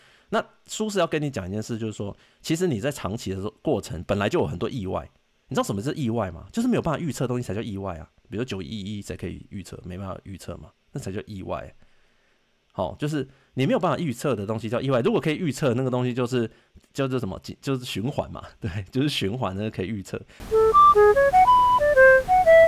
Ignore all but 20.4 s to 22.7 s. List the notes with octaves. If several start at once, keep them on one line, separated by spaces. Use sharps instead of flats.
A4
D6
G#4
C#5
F#5
B5
D5
C5
F#5
E5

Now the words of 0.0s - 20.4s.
那书是要跟你讲一件事，就是说，其实你在长期的时候过程本来就有很多意外。你知道什么是意外吗？就是没有办法预测东西才叫意外啊。比如九一一才可以预测，没办法预测嘛，那才叫意外。好，就是你没有办法预测的东西叫意外。如果可以预测那个东西，就是叫做什么？就是循环嘛， 对，就是循环那个可以预测。